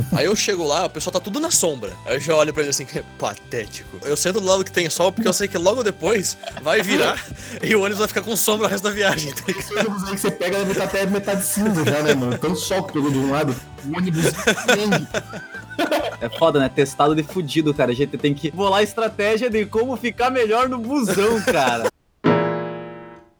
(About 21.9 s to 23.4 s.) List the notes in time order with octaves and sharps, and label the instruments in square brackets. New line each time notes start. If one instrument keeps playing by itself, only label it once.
[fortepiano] A#2 E3 G#3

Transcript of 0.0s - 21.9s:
Aí eu chego lá, o pessoal tá tudo na sombra. Aí eu já olho pra ele assim, patético. Eu sento do lado que tem sol porque eu sei que logo depois vai virar e o ônibus vai ficar com sombra o resto da viagem. tá? Esse ônibus aí que você pega deve estar até metade cinza já, né, mano? Tanto sol que pegou de um lado, o ônibus. É foda, né? Testado de fudido, cara. A gente tem que bolar estratégia de como ficar melhor no busão, cara.